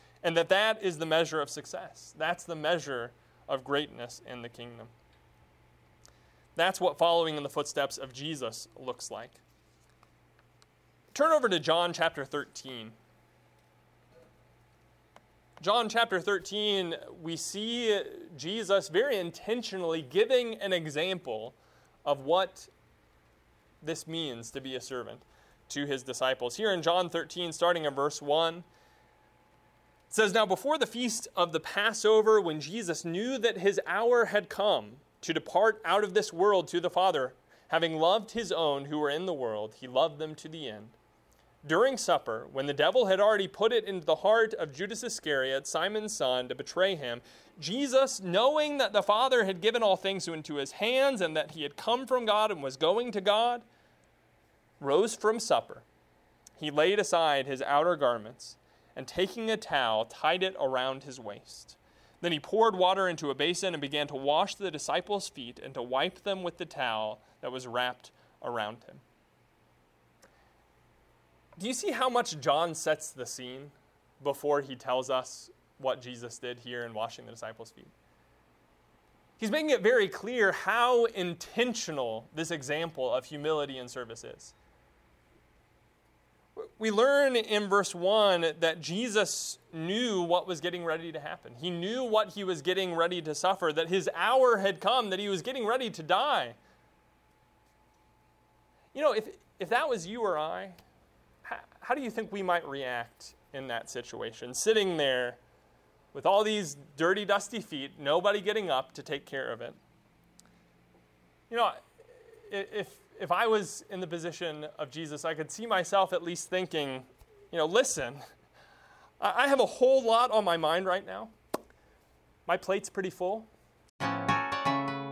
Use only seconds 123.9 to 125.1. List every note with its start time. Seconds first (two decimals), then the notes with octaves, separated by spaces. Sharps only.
124.00 A2 F3 B3 C#4 E4 A5
124.28 F#4 A4 A#4 C#5 G#5
124.52 C#5 D5 F#5
124.65 C#3 A3 E5
124.88 B4